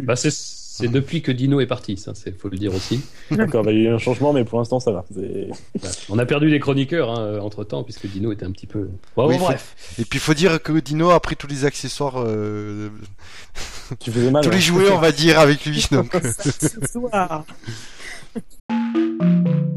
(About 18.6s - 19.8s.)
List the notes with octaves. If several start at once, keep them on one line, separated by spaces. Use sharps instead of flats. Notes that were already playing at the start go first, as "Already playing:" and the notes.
A#3
E4
F3
D3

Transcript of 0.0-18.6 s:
Bah, c'est, c'est depuis que Dino est parti, ça, c'est faut le dire aussi. D'accord, bah, il y a eu un changement, mais pour l'instant, ça va. On a perdu les chroniqueurs hein, entre temps, puisque Dino était un petit peu. Bon, Oui, bon, bref. Et puis il faut dire que Dino a pris tous les accessoires, euh, Tu faisais mal. tous hein. les jouets, on va dire, avec lui. Donc, Ce soir.